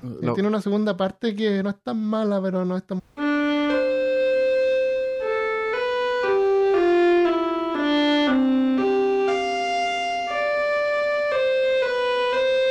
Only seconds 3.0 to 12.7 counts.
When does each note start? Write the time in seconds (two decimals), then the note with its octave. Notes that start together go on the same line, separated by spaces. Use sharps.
3.19 D4
3.70 C5
5.22 A4
5.73 B4
6.23 G4
6.74 F4
7.25 E4
7.75 D4
8.27 C4
8.77 G4
9.28 F5
10.29 D5
11.31 C5
11.82 B4
12.32 C5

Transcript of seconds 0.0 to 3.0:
Lo- Y Tiene una segunda parte que no es tan mala, pero no es tan